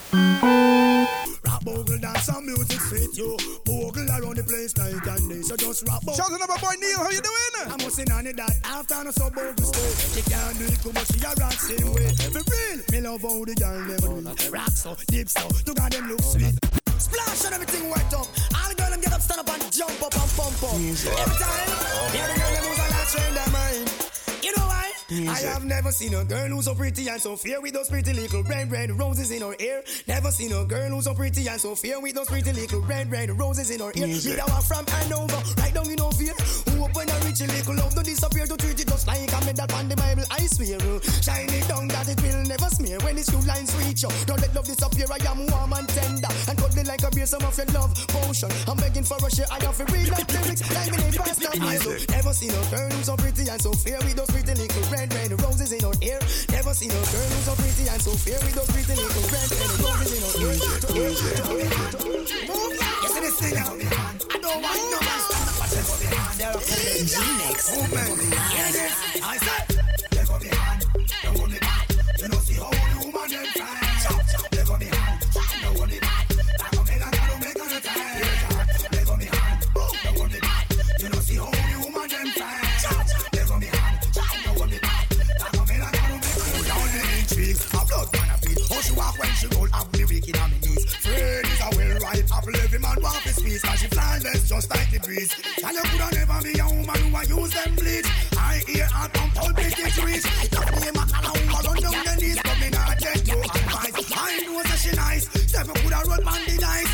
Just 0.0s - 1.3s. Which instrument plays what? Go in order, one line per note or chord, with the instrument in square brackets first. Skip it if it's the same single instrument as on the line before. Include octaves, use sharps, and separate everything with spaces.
[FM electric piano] F#3 [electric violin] C#4 G6
[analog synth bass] B3 [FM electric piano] A#4 [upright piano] B4 [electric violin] G5 A5